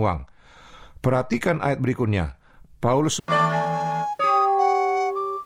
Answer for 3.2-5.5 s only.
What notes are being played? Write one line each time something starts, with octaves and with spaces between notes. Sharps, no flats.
D#2 A3 D5 D6
G#5
G4 C#5 D#6
F#5
D6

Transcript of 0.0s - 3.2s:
uang. Perhatikan ayat berikutnya. Paulus